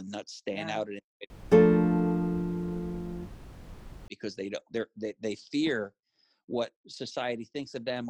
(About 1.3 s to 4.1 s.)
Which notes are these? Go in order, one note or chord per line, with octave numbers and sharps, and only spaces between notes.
F3 A3 A#3 D4 A4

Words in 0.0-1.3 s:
and not stand Yeah. out in it